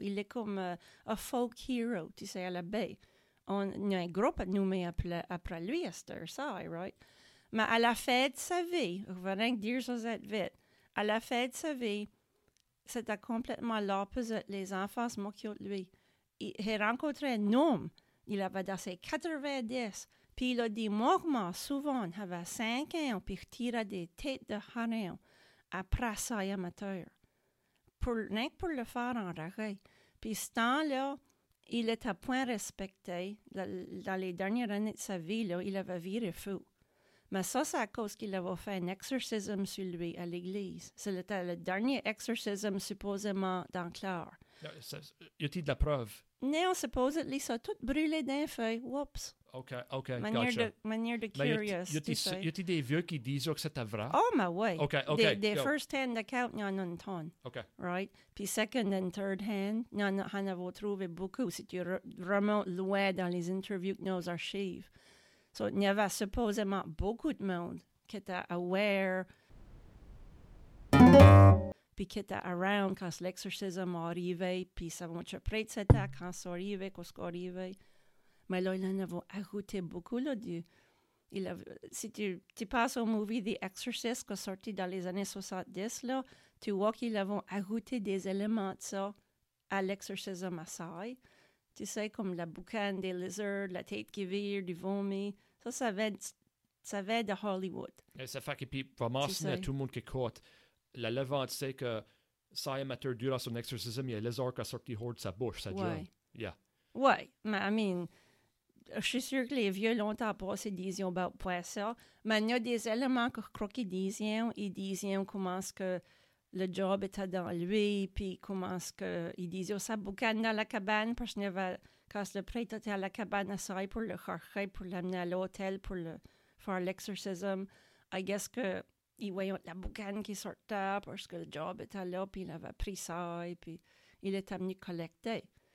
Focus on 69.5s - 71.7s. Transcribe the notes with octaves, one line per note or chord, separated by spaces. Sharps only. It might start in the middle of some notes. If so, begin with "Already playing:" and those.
C#3
B3
F3
C#4
G2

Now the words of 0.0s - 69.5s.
Il est comme euh, un folk hero, tu sais, à la baie. On, il y a un groupe nommé après, après lui à ça, right? Mais à la fin de sa vie, je vais rien que dire ça vite, à la fin de sa vie, c'était complètement l'opposite. Les enfants se moquaient de lui. Il a rencontré un homme, il avait dans ses 90, puis il a dit, moi, souvent, j'avais 5 ans, puis je tirais des têtes de hareng après ça amateur. Pour, rien que pour le faire en arrêt. Puis ce temps-là, il était point respecté. Dans, les dernières années de sa vie, là, il avait viré fou. Mais ça, c'est à cause qu'il avait fait un exorcisme sur lui à l'église. C'était le dernier exorcisme supposément dans Claire. Euh, Y a-t-il de la preuve? Non, supposedly, ça a tout brûlé d'un feu. Whoops. Ok, ok, Manière gotcha. de, manière de Mais y curious, a-t-il- y a-t-il des vieux qui disent que c'était vrai? Oh, my way. Ok, ok, Des, des first-hand accounts, il y en a une tonne. Ok. right? Puis second and third hand, il y en a, a trouvé beaucoup si tu re- remontes loin dans les interviews de nos archives. So, il y avait supposément beaucoup de monde qui était aware,